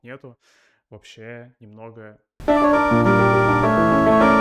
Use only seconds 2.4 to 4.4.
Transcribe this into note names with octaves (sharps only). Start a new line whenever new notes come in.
D4 E5
D5
D4 C#5
D4 A#4 D5
A#2
G3 A#4 D5
G4
G4
D4
A3 C#5 E5
E3
C#4
A3
C#5
C#4 A#4 D5